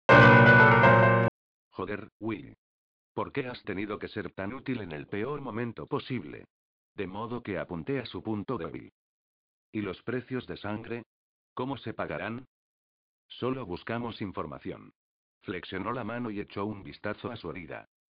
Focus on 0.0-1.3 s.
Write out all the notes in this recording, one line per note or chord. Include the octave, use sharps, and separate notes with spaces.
C2 A#2 F#3 A#3 D4 C5
B4
B4
A4
A#4
A#2 F#3 A#3 C5
C5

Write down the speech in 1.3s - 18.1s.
Joder, Will. ¿Por qué has tenido que ser tan útil en el peor momento posible? De modo que apunté a su punto débil. ¿Y los precios de sangre? ¿Cómo se pagarán? Solo buscamos información. Flexionó la mano y echó un vistazo a su herida.